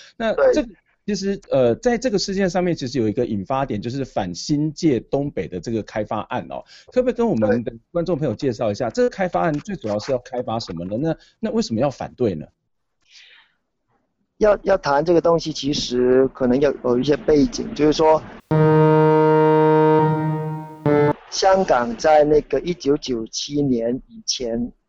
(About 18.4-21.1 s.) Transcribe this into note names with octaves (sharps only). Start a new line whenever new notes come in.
D#3
D3